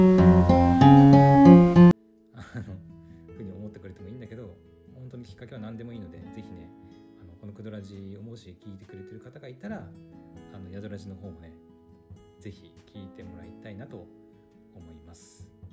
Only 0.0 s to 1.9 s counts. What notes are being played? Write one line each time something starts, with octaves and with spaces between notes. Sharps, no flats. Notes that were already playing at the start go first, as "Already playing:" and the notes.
Already playing: F#3
F2
C4
C#3
C#4
F3
F3